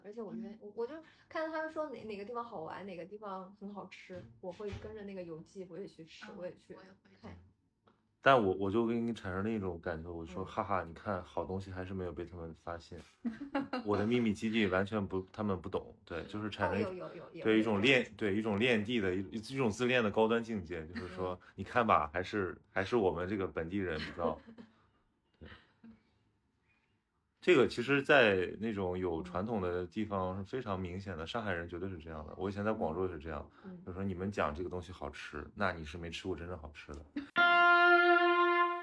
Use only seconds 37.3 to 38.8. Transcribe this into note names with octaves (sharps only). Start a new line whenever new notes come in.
F4